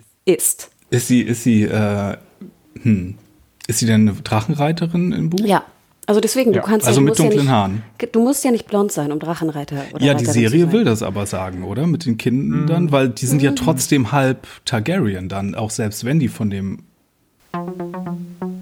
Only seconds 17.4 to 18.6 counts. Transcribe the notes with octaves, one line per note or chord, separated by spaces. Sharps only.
F3
F#3
F3
F#3
F3
F#3